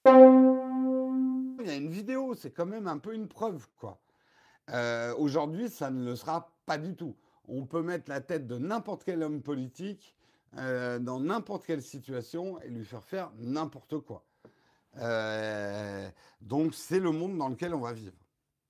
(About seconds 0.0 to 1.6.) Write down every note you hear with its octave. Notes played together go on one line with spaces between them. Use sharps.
C4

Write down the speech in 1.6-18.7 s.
il y a une vidéo, c'est quand même un peu une preuve, quoi. Euh, aujourd'hui, ça ne le sera pas du tout. On peut mettre la tête de n'importe quel homme politique euh, dans n'importe quelle situation et lui faire faire n'importe quoi. Euh, donc, c'est le monde dans lequel on va vivre.